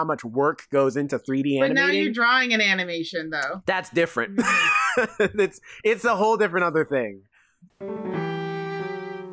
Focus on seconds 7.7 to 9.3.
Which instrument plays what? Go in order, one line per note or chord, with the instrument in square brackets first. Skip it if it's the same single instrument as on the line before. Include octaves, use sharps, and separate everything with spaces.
[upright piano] G3
A3
G3
F#3
[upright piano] E3 [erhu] G4
[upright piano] F#3